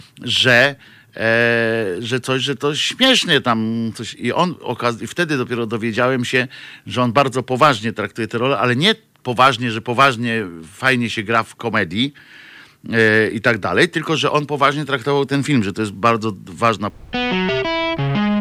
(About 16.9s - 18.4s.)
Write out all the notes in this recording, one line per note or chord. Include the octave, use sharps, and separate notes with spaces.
B3
F#3
G4 E5
E4
C#3
G#3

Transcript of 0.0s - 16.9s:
że e, że coś, że to śmiesznie tam coś. I on i wtedy dopiero dowiedziałem się, że on bardzo poważnie traktuje tę rolę, ale nie poważnie, że poważnie fajnie się gra w komedii i tak dalej, tylko że on poważnie traktował ten film, że to jest bardzo ważna